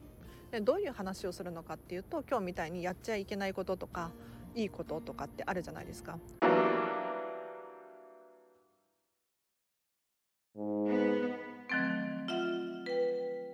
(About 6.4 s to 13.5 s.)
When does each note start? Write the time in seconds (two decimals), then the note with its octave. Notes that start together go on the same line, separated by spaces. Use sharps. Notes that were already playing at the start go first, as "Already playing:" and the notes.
6.42 E3 F#3 G3 A#3 D4
10.57 G#2
10.89 B3
11.70 D#3 F3 F#3 A3 C4
12.28 F4 E5 F#5
12.86 B4 G5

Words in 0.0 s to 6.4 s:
でどういう話をするのかっていうと今日みたいにやっちゃいけないこととかいいこととかってあるじゃないですか。